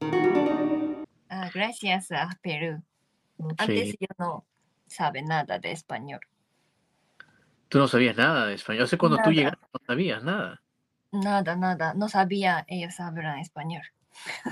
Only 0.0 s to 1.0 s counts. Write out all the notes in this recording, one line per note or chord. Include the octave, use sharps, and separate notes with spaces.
D#3
F#4
G3
D4
D#4